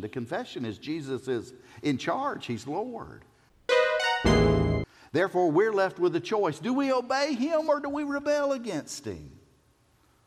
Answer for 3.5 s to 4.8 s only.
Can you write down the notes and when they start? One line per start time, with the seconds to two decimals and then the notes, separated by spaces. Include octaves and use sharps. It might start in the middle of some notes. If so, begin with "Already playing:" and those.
3.69 B4 C5 D#5
4.00 F#5 A#5
4.25 A1 D#2 E3 G#3 C6 C7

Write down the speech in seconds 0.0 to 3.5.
The confession is Jesus is in charge, He's Lord.